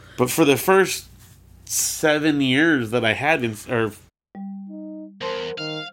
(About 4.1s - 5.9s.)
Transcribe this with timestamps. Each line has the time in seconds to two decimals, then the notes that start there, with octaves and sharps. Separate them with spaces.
4.35 G3
4.69 D#4
5.21 E2 A#4 C5 A5 C6
5.58 D#3 F5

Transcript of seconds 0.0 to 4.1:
But for the first seven years that I had in or